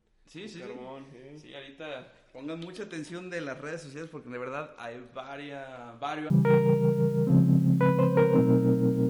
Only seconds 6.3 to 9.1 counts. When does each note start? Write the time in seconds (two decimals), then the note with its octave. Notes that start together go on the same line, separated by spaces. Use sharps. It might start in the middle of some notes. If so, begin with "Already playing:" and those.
Already playing: C#3 E3 G3
6.45 A#4
7.27 C#3 F3 G#3 C4
7.81 B4
7.99 C5
8.17 A#4
8.34 B2 F#3 A3 C4 D#4